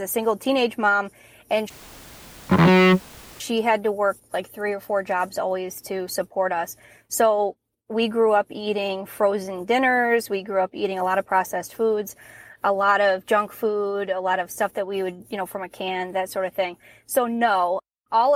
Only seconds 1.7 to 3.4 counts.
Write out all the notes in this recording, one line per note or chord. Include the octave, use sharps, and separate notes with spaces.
F#2
E2
F#3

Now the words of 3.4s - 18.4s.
she had to work like three or four jobs always to support us. So we grew up eating frozen dinners. We grew up eating a lot of processed foods, a lot of junk food, a lot of stuff that we would, you know, from a can, that sort of thing. So no, all